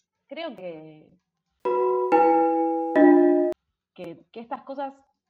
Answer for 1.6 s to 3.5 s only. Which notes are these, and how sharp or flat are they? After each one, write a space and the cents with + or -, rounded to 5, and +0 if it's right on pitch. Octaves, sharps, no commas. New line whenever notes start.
F#4 -5 B4 +0 B5 -5
E4 +0 B4 +0 G#5 -25
D4 +0 F4 +15 D#5 +0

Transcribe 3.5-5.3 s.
que, estas cosas,